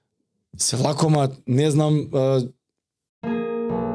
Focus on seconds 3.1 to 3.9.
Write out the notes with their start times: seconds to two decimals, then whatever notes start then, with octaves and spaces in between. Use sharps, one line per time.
3.23 A#3 G#4
3.69 B1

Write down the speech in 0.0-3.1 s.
се лакомат, не знам, е,